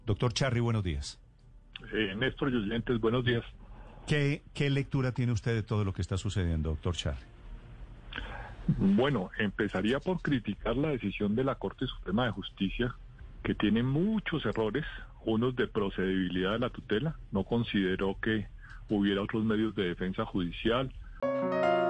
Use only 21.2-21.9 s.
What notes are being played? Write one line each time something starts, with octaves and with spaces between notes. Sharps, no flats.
C3 C#5
F#3
D#5
F4 F5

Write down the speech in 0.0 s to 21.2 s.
Doctor Charri, buenos días. Eh, Néstor y oyentes, buenos días. ¿Qué, ¿Qué lectura tiene usted de todo lo que está sucediendo, doctor Charri? Bueno, empezaría por criticar la decisión de la Corte Suprema de Justicia, que tiene muchos errores, unos de procedibilidad de la tutela, no consideró que hubiera otros medios de defensa judicial,